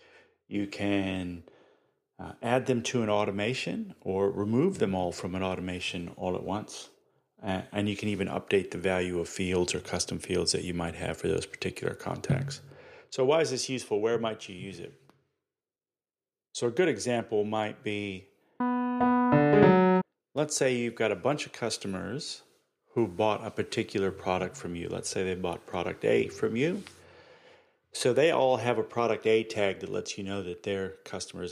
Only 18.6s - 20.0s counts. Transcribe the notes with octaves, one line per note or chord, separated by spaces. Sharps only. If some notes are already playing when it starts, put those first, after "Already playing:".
Already playing: B3
B3
D3
G#3
F#3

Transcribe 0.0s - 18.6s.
You can uh, add them to an automation or remove them all from an automation all at once. And you can even update the value of fields or custom fields that you might have for those particular contacts. So, why is this useful? Where might you use it? So, a good example might be